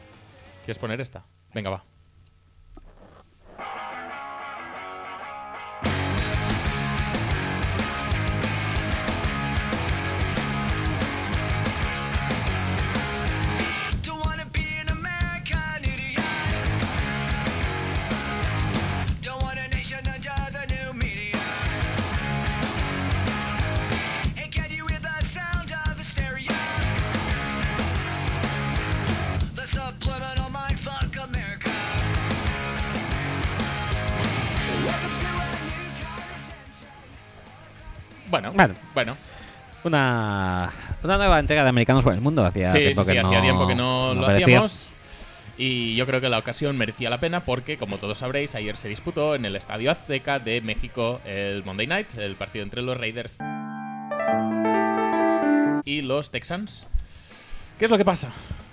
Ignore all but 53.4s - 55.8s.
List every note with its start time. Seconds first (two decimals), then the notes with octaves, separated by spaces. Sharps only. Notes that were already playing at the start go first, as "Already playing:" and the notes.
Already playing: D3 A3 G5
54.11 D5
54.19 E5
54.28 A2 A3 G5
54.51 E4
54.65 A4
54.74 G4
54.97 A4
55.13 E4
55.20 G4
55.38 E4
55.42 D4
55.66 D3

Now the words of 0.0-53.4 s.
¿Quieres poner esta? Venga, va. Bueno, Bueno. bueno. Una, una nueva entrega de Americanos por el Mundo. Hacía Sí, tiempo sí, que sí, no, hacía tiempo que no, lo hacíamos. Y yo creo que la ocasión merecía la pena porque, como todos sabréis, ayer se disputó en el Estadio Azteca de México el Monday Night, el partido entre los Raiders